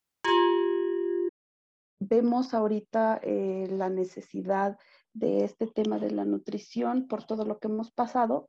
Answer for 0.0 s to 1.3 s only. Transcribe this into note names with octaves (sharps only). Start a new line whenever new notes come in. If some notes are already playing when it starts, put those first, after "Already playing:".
F4 G4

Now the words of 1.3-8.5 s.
vemos ahorita eh, la necesidad de este tema de la nutrición por todo lo que hemos pasado.